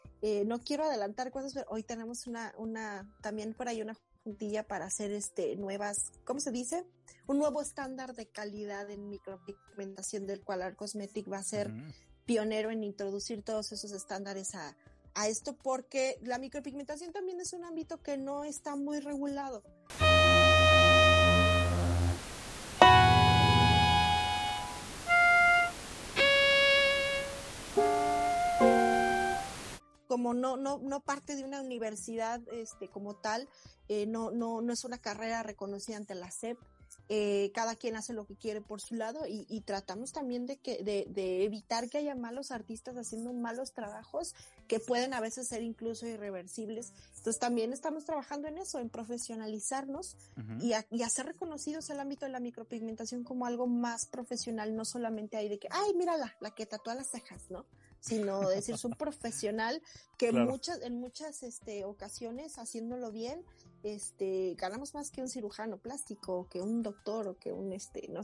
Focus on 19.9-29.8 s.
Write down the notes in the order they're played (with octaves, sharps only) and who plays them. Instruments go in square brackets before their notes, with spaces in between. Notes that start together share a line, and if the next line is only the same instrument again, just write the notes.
[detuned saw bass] F2 [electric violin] D#5
[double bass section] E2 G2 A#2 [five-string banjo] F#4 [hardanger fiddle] F#5 G#5 [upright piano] B5
[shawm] F5
[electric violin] C#5
[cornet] D4 [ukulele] G#4 [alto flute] F5
[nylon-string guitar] A#3 F#4 A#4 [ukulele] C5 [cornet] G5